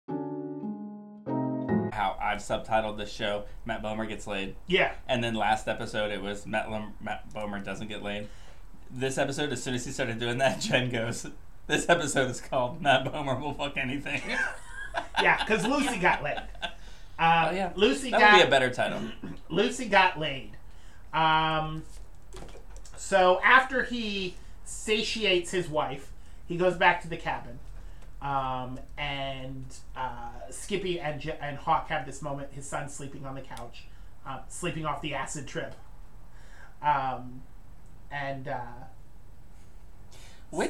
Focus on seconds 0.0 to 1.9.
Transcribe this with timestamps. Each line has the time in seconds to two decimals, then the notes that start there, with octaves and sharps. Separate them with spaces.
0.08 D3 C#4 D4 F#4
0.63 G#3
1.26 C3 A3 C4 D#4 D#5 A#5
1.69 A2 F3 F#3 G#3 F#4 A#6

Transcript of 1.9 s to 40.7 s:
how I've subtitled this show? Matt Bomer gets laid, yeah, and then last episode it was Matt, Lem- Matt Bomer doesn't get laid. This episode, as soon as he started doing that, Jen goes, "This episode is called Matt Bomer will fuck anything." yeah, because Lucy got laid. Uh, Oh, yeah. Lucy that got would be a better title. Lucy got laid. Um, so after he satiates his wife, he goes back to the cabin. Um, and uh, Skippy and, J- and Hawk have this moment. His son's sleeping on the couch, uh, sleeping off the acid trip. Um, and uh, Which